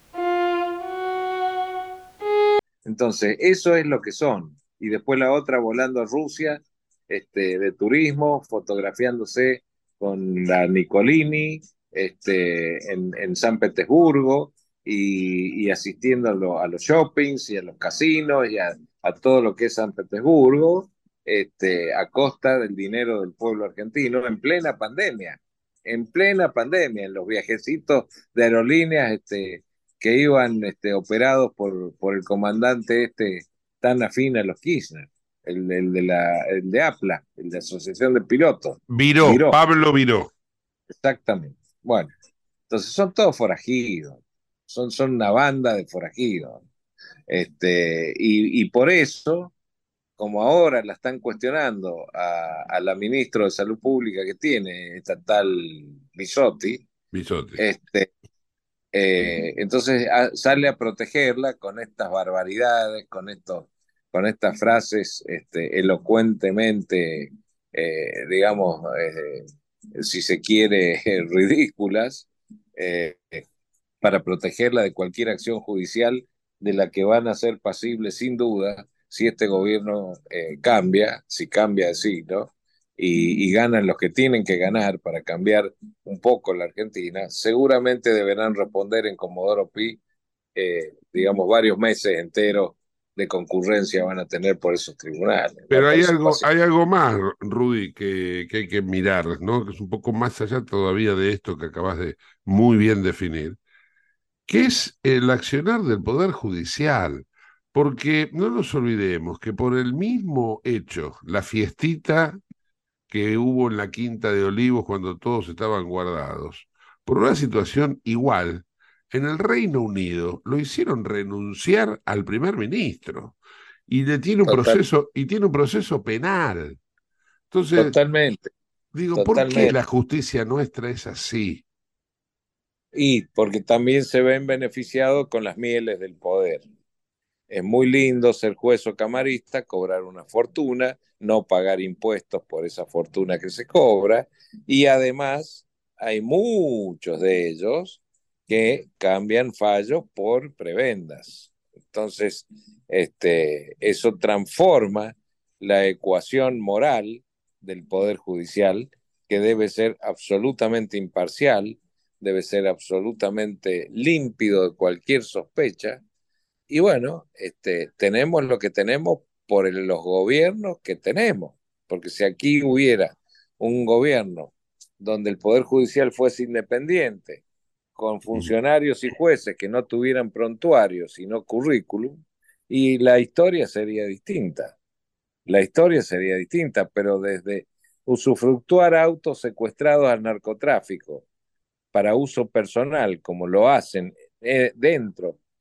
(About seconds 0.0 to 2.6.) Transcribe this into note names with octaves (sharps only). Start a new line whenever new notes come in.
F4
F#4
G#4